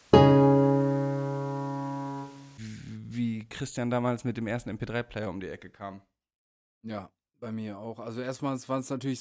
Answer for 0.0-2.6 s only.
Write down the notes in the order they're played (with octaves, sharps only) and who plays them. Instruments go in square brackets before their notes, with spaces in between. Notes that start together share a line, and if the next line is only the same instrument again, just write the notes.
[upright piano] C#3 [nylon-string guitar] C#4 D#4 G#4